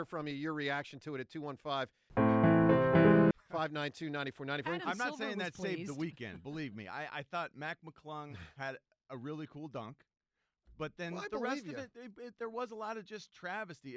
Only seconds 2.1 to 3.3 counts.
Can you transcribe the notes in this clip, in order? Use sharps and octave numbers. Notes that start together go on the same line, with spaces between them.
A2 C4
E3
C3 C4
E3 G3
G#3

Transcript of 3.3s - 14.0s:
592 9494. I'm not Silver saying was that saved the weekend. Believe me, I, I thought Mac McClung had a really cool dunk, but then Well, the rest believe of it, it, it- there was a lot of just travesty.